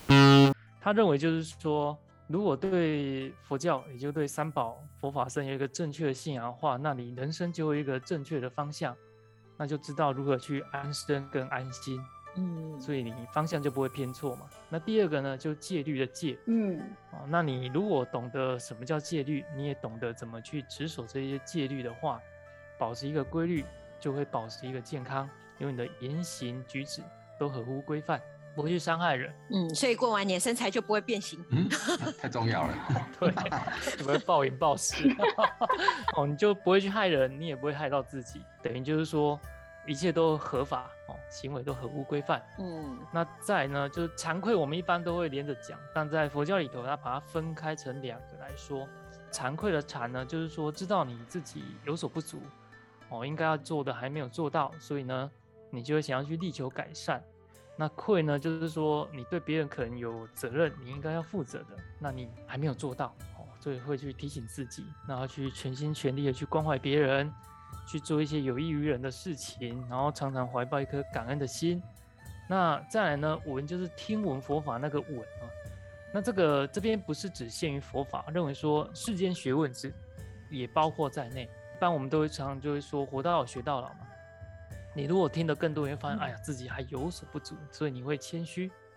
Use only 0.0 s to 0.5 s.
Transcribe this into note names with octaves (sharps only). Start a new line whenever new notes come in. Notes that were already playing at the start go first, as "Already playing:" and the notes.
C#3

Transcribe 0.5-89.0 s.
他认为就是说，如果对佛教，也就对三宝、佛法僧有一个正确的信仰的话，那你人生就有一个正确的方向，那就知道如何去安身跟安心。嗯，所以你方向就不会偏错嘛。那第二个呢，就戒律的戒。嗯，哦，那你如果懂得什么叫戒律，你也懂得怎么去持守这些戒律的话，保持一个规律，就会保持一个健康，因为你的言行举止都合乎规范，不会去伤害人。嗯，所以过完年身材就不会变形。嗯，太重要了。对，不会暴饮暴食。哦，你就不会去害人，你也不会害到自己，等于就是说。一切都合法哦，行为都合乎规范。嗯，那再呢，就是惭愧，我们一般都会连着讲，但在佛教里头，它把它分开成两个来说。惭愧的惭呢，就是说知道你自己有所不足，哦，应该要做的还没有做到，所以呢，你就会想要去力求改善。那愧呢，就是说你对别人可能有责任，你应该要负责的，那你还没有做到，哦，所以会去提醒自己，然后去全心全力的去关怀别人。去做一些有益于人的事情，然后常常怀抱一颗感恩的心。那再来呢？闻就是听闻佛法那个闻啊。那这个这边不是只限于佛法，认为说世间学问是也包括在内。一般我们都会常常就会说活到老学到老嘛。你如果听得更多，你会发现哎呀自己还有所不足，所以你会谦虚